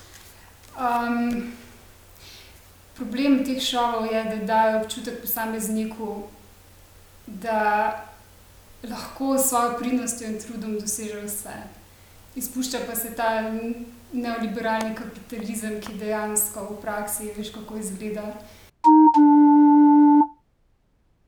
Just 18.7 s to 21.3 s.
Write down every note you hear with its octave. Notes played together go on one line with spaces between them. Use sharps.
D#4
D4